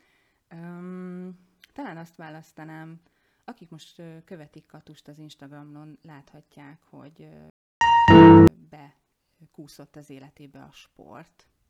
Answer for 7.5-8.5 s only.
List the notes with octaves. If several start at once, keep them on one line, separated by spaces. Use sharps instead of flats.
A#5
G2 E3 A3 A#5